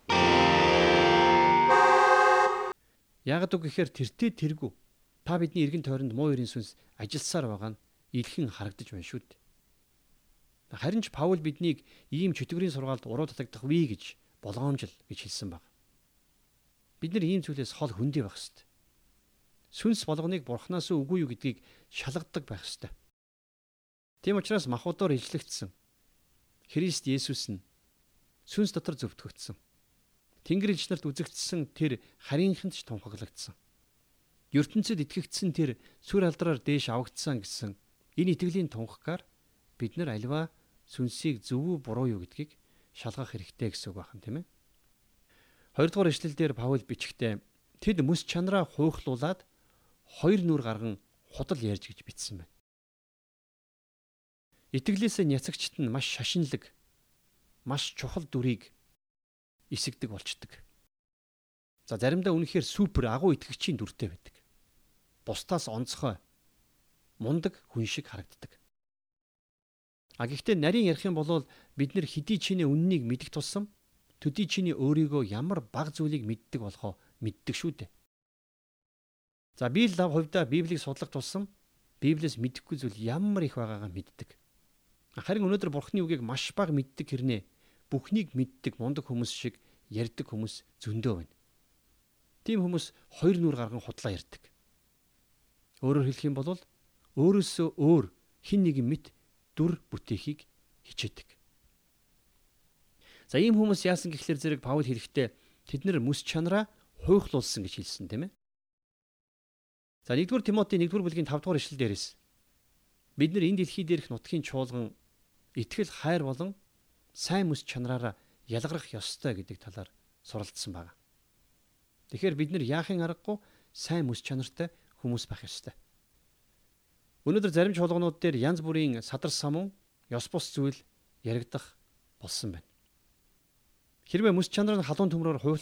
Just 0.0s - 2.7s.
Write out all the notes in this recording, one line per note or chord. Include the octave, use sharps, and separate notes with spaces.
F2 G4 A#4
F#4 G#4 C5